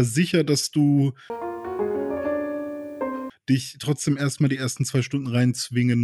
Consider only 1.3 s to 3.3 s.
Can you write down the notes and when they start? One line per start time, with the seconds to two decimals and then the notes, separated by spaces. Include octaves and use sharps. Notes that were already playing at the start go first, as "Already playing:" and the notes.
Already playing: A#3 A#4
1.42 F4
1.65 F#4
1.79 G#3 G#4
1.95 C#4 C#5
2.10 D5
2.17 C#5
2.24 D4 D5
3.01 C4 C5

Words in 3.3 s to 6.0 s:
dich trotzdem erstmal die ersten zwei Stunden reinzwingen